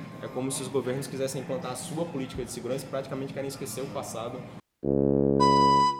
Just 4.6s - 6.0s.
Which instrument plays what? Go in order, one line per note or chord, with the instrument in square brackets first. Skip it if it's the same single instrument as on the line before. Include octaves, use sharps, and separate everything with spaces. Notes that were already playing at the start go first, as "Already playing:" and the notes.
[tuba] C#2
[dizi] B5